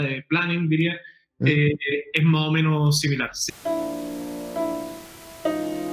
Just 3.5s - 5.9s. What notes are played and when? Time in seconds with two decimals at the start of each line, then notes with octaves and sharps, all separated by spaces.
3.65 F3 A#3 D4 E4
4.56 E4
5.45 E3 G#3 C#4 D#4 F4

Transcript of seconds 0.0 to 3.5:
de planning, diría, eh, es más o menos similar.